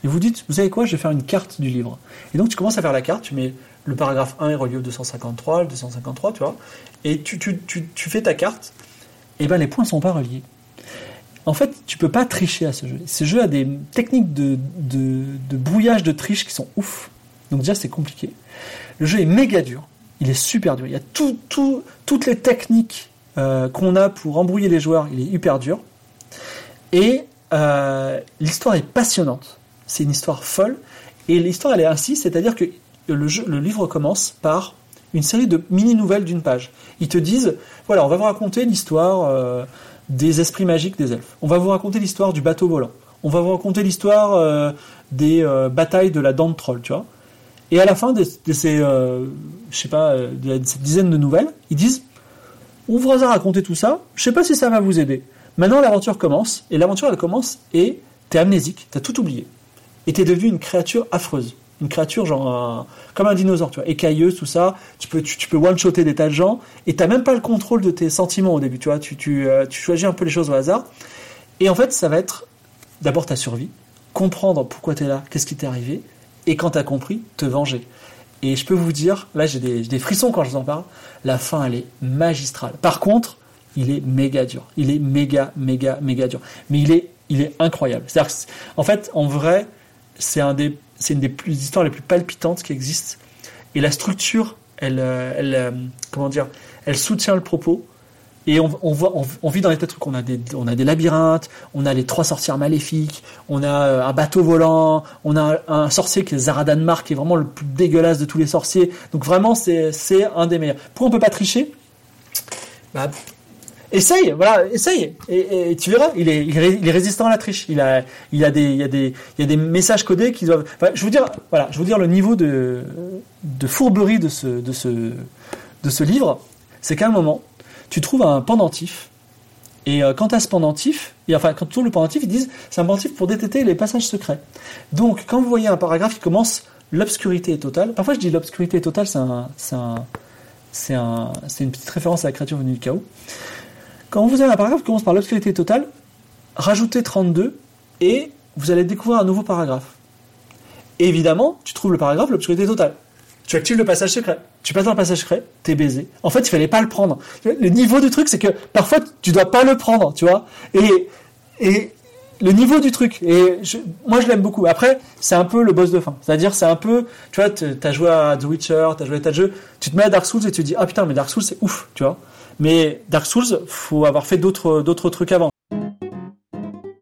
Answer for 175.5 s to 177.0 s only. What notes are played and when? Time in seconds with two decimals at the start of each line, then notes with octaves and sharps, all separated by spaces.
175.71 C#3 E3 G#3 E4
175.81 F4
176.02 F#4
176.12 C#3 F#3 F4
176.53 C#3 F3 G#3 F4
176.63 E4
176.74 F4
176.84 G4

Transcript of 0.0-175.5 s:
Et vous dites, vous savez quoi, je vais faire une carte du livre. Et donc tu commences à faire la carte, tu mets le paragraphe 1 est relié au 253, le 253, tu vois, et tu, tu, tu, tu fais ta carte, et ben les points ne sont pas reliés. En fait, tu peux pas tricher à ce jeu. Ce jeu a des techniques de, de, de brouillage de triche qui sont ouf. Donc déjà, c'est compliqué. Le jeu est méga dur. Il est super dur. Il y a tout, tout, toutes les techniques euh, qu'on a pour embrouiller les joueurs. Il est hyper dur. Et euh, l'histoire est passionnante. C'est une histoire folle. Et l'histoire, elle est ainsi, c'est-à-dire que le, livre commence par une série de mini-nouvelles d'une page. Ils te disent, voilà, on va vous raconter l'histoire euh, des esprits magiques des elfes. On va vous raconter l'histoire du bateau volant. On va vous raconter l'histoire euh, des batailles de la dent de troll, tu vois. Et à la fin de, ces, je sais pas, de cette dizaine de nouvelles, ils disent, on vous a raconté tout ça, je sais pas si ça va vous aider. Maintenant, l'aventure commence, et l'aventure, elle commence, et t'es amnésique, t'as tout oublié. Et t'es devenu une créature affreuse. Une créature genre comme un dinosaure, tu vois, écailleuse, tout ça. Tu peux, tu, peux one-shotter des tas de gens, et t'as même pas le contrôle de tes sentiments au début, tu vois. Tu, tu, euh, tu choisis un peu les choses au hasard. Et en fait, ça va être d'abord ta survie, comprendre pourquoi t'es là, qu'est-ce qui t'est arrivé, et quand t'as compris, te venger. Et je peux vous dire, là j'ai des, des, frissons quand je vous en parle, la fin elle est magistrale. Par contre, il est méga dur. Il est méga, méga, méga dur. Mais il est, il est incroyable. C'est-à-dire en fait, en vrai, c'est un des, une des plus, histoires les plus palpitantes qui existent. Et la structure, elle, euh, elle, euh, comment dire, elle soutient le propos. Et on, voit, on, vit dans les trucs. On a des, a des labyrinthes, on a les trois sorcières maléfiques, on a euh, un bateau volant, on a un, sorcier qui est Zaradan Mark, qui est vraiment le plus dégueulasse de tous les sorciers. Donc vraiment, c'est, c'est un des meilleurs. Pourquoi on peut pas tricher? Bah, essaye, voilà, essaye, et, tu verras, il est, résistant à la triche. Il a, il a des, il y a des, il a des messages codés qui doivent. je vous dire, voilà, je vous dire le niveau de, fourberie de ce, de ce, de ce livre, c'est qu'à un moment, tu trouves un pendentif, et euh, quand à ce pendentif, et enfin quand tu trouves le pendentif, ils disent c'est un pendentif pour détecter les passages secrets. Donc quand vous voyez un paragraphe qui commence l'obscurité est totale, parfois je dis l'obscurité est totale, c'est un, c'est un, c'est un, une petite référence à la créature venue du chaos. Quand vous avez un paragraphe qui commence par l'obscurité totale, rajoutez 32 et vous allez découvrir un nouveau paragraphe. évidemment, tu trouves le paragraphe l'obscurité totale. Tu actives le passage secret. Tu passes dans le passage secret, t'es baisé. En fait, il fallait pas le prendre. Le niveau du truc, c'est que parfois, tu dois pas le prendre, tu vois. Et, et le niveau du truc. Et moi, je l'aime beaucoup. Après, c'est un peu le boss de fin. C'est-à-dire, c'est un peu, tu vois, t'as joué à The Witcher, t'as joué à tas de jeux, tu te mets à Dark Souls et tu te dis, ah putain, mais Dark Souls, c'est ouf, tu vois. Mais Dark Souls, faut avoir fait d'autres, d'autres trucs avant.